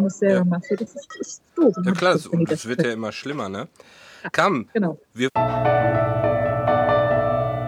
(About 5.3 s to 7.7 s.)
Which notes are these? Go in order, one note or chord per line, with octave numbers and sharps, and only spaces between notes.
B1 E5 A5
D5 F#5
A2
E5
B1 D5
E5
B1 D5 F#5
D5
B1 E5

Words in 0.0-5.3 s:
du es selber ja. machst, das ist, ist doof. Ja klar, das, das wird ja immer schlimmer, ne? Ja, Komm, genau. wir